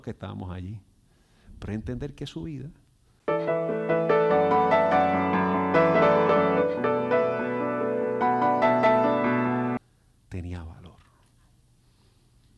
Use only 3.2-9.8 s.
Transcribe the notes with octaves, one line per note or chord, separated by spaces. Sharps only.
E3 A4 D5
E3 B4 E5
A3
E3 B4 E5
A3 A4 D5
F#2 D5 F#5
A3 F#5 B5
A3 E5 A5
F#2 D5 F#5
F#2
F#2
F#2
E3 B4 E5
A3 E5
A4 D5
A3
A4 D5
F#2
D4 B4
B2
A4 D5
A3
B4 E5
B2
B2
D4
A3
B2
B2 F#5 B5
D4 F#5 B5
B2 E5 A5
A3 E5 A5
D4
B2
B2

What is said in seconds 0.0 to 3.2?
que estábamos allí, pero entender que su vida